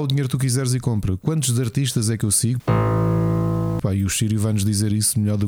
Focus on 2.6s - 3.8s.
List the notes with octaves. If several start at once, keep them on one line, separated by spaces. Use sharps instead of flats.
A1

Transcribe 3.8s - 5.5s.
Pá, e o Sírio vai-nos dizer isso melhor do